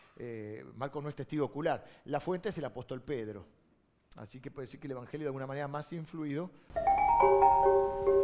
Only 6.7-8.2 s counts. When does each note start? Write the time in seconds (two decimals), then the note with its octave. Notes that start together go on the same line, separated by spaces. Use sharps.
6.76 E5
6.87 G5
6.98 G#5
7.08 A#5
7.20 G4 C#5 G#5 B5
7.42 G5 A#5
7.63 G4 C#5
8.07 G4 C#5